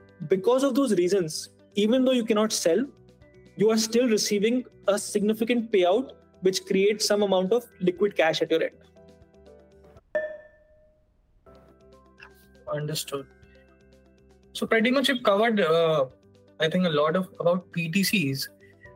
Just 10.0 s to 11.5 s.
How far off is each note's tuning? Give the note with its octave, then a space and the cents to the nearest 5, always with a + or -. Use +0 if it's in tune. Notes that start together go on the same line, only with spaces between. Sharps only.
D#5 -20